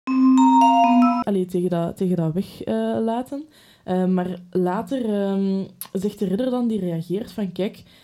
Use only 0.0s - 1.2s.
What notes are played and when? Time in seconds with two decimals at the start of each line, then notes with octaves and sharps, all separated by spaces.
0.07 C4
0.38 A#5
0.61 F5
0.84 B3
1.02 E6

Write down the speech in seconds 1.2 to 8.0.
allee, tegen dat, tegen dat weglaten. Eh, maar later ehm, zegt de ridder dan, die reageert van kijk,